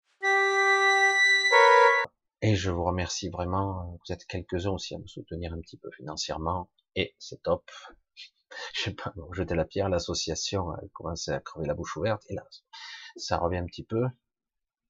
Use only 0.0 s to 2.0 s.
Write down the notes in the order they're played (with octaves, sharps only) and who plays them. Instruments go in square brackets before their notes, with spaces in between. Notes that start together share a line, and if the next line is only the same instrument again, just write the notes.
[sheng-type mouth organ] G4 [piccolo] B6
[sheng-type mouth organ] A#4 B4 C#5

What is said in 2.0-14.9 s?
et je vous remercie vraiment. Vous êtes quelques-uns aussi à me soutenir un petit peu financièrement, et c'est top. Je sais pas, jeter la pierre, l'association a commencé à crever la bouche ouverte, et là, ça revient un petit peu.